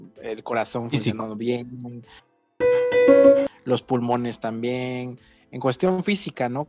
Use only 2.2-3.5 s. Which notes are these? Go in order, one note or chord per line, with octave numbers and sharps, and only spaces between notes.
B4
B4
C#4
C#4